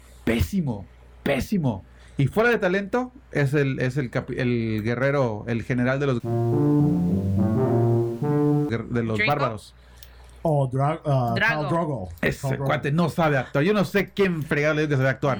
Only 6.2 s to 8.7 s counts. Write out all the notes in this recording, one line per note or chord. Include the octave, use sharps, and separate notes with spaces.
A#2
D3
F2
G2
A2
C3
A#2
D3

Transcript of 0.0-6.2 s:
pésimo, pésimo, y fuera de talento, es el, es el, capi- el guerrero, el general de los,